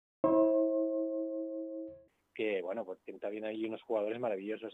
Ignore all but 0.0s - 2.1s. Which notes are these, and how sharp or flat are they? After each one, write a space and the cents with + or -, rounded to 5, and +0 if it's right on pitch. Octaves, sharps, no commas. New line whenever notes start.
E4 -25 C5 +40